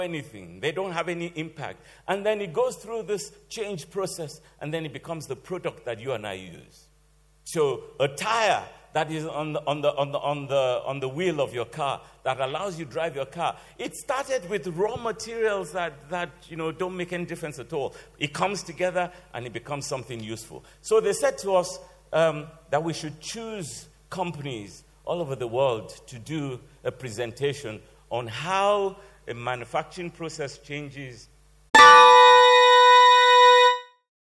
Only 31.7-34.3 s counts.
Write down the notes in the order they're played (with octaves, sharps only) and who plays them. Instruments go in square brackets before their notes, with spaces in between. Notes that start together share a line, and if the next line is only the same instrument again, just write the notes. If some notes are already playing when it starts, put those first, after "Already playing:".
[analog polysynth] B4 A#6 [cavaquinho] A5 D6